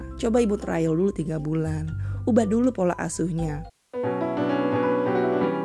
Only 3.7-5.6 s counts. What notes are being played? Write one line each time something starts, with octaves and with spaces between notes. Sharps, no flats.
B3
B2 F#3 C#4
E4
B2 F#3 D4
C#4
B3
B2 F#3 C#4
B4
B2 F#3 G4
F#4
E4
D4
E3 G3 C#4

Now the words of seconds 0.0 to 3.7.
coba ibu trial dulu tiga bulan, ubah dulu pola asuhnya.